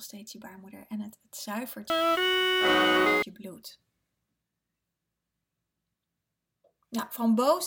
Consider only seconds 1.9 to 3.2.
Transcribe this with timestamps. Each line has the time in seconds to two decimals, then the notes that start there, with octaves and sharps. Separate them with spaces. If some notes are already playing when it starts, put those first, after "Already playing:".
Already playing: E4
2.17 F#4
2.60 G#2 F#3 B3 D#4
3.04 G#4